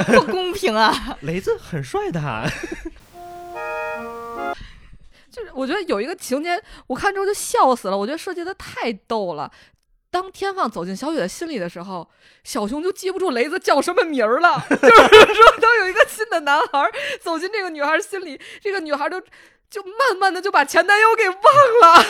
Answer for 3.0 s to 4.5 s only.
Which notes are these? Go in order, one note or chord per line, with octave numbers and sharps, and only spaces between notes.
F4
A#4 D#5 G#5
A#3
C#4 F4 G#4 F5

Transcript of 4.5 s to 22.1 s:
就是我觉得有一个情节，我看之后就笑死了。我觉得设计的太逗了。当天放走进小雪的心里的时候，小熊就记不住雷子叫什么名儿了。就是说，当有一个新的男孩走进这个女孩心里，这个女孩就就慢慢的就把前男友给忘了。